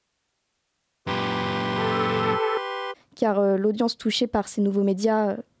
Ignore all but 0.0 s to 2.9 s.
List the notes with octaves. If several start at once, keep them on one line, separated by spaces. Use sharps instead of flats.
F#2 A#2 G4 B4 C6
A4